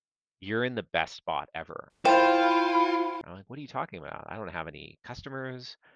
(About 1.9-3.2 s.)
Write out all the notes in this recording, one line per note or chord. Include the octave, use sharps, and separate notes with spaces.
E4 F4 C5 E5 G5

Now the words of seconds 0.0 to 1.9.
you're in the best spot ever.